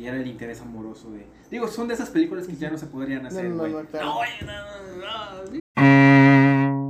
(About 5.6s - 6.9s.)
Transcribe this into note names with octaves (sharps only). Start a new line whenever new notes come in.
C#3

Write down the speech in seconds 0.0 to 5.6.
Y era el interés amoroso de. Digo, son de esas películas que ya no se podrían hacer, no, no, claro. No, güey, no, no, no.